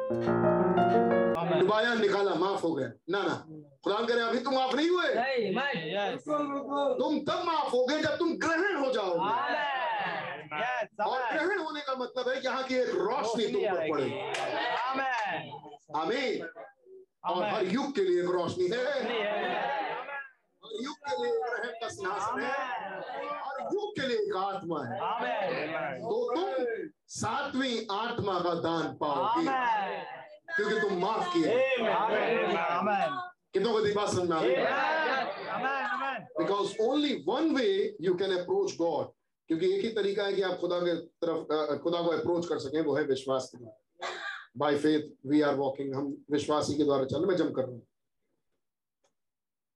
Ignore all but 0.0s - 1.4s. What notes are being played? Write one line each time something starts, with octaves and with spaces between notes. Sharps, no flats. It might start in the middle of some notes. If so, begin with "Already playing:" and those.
Already playing: C5
A#2
A#1
A#1 D#5
F#3
A#2 F5
A#3
C#5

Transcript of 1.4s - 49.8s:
डुबाया निकाला माफ़ हो गया। ना ना। खुदा करे अभी तुम माफ़ नहीं हुए? तुम तब माफ़ हो गए जब तुम ग्रहण हो जाओगे। और ग्रहण होने का मतलब है यहाँ की एक रोशनी तुम पर पड़े. आमीन। और हर युग के लिए एक रोशनी है। हर युग के लिए ग्रहण का सिंहासन है। हर युग के लिए एक आत्मा है। तो तुम सातवीं आत्मा का दान पाओगे। क्योंकि तुम माफ़ किए. कितनों को दी बात समझ में. Because only one way you can approach God क्योंकि एक ही तरीका है कि आप खुदा के तरफ़ खुदा को अप्रोच कर सकें वो है विश्वास के द्वारा by faith we are walking हम विश्वास ही के द्वारा चल मैं जम कर रहा हूँ।